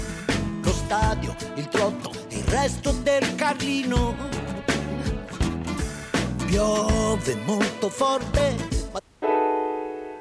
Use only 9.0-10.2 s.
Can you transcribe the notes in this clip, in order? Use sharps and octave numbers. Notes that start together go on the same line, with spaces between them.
D#4 F#4 G#4 A4 B4 E5